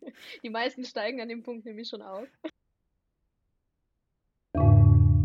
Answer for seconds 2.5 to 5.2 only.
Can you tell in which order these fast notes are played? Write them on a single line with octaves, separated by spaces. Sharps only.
E2 C#3 G#2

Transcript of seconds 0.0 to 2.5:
Die meisten steigen an dem Punkt nämlich schon aus.